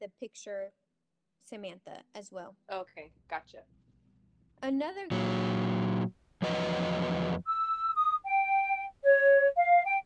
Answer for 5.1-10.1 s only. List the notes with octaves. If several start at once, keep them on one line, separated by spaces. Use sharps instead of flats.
A#2 F#3
E2 F3 F#3 B4 D#5
E6
D#6
G5
C#5
F5
G5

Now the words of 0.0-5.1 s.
the picture samantha as well. Okay gotcha. Another